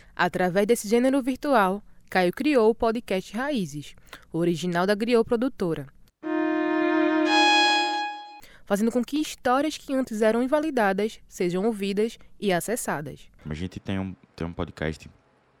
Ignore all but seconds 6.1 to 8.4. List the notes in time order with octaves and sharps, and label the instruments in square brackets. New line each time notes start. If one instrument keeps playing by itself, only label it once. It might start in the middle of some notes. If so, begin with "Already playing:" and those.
[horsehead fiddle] D#4 F4
[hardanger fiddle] G#5